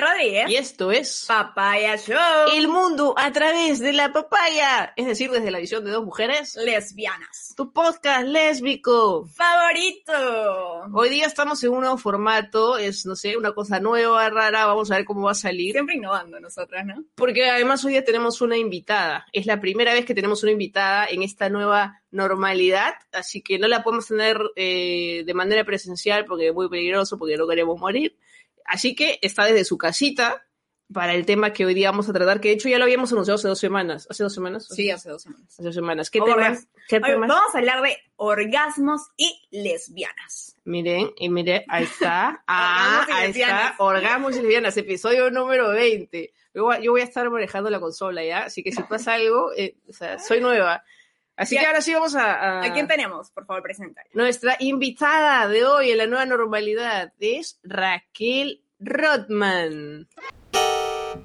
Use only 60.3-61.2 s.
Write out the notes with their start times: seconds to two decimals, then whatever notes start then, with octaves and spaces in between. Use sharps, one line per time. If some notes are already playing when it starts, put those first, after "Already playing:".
60.54 G4 A4 A#4 D#5 F#5 G5